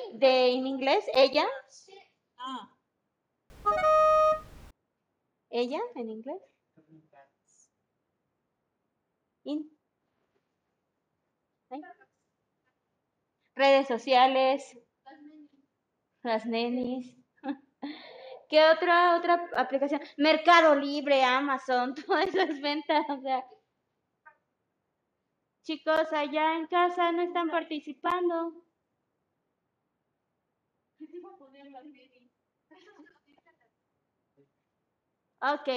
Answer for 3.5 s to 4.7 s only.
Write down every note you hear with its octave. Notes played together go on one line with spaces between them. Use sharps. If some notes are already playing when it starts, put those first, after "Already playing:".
G#4
D#5
F#5
D#5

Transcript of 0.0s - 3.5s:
De en inglés, ella. Ah.